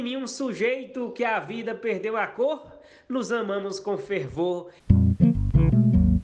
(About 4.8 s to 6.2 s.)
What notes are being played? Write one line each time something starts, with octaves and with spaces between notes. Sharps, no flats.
F2 A#2 G3
D3 F3 G3 A#3
G1
A#1 C#3 E3
B2 G#3 A3
G#1 D#2 F#3 A#3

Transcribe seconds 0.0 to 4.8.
mim um sujeito que a vida perdeu a cor. Nos amamos com fervor